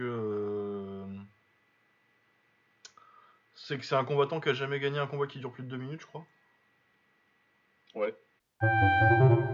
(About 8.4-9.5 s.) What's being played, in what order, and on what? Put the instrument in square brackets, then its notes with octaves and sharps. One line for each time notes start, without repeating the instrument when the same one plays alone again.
[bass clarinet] A2 [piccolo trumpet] G5
[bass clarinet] G2
A2
A#2
C3
A#2